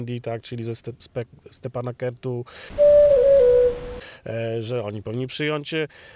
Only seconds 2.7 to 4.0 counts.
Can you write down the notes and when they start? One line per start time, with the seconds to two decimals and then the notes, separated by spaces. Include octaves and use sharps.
2.78 D5
3.10 C#5
3.17 B4
3.23 C#5
3.40 B4